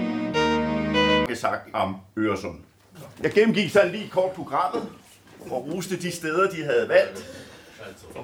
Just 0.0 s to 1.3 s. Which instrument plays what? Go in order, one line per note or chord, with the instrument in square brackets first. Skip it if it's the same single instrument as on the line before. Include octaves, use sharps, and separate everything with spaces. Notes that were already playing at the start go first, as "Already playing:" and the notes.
Already playing: [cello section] A#2 F#3 B3 D#4
[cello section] D#2 D#3 G#3 D#4 [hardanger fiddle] A#4
[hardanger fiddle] B4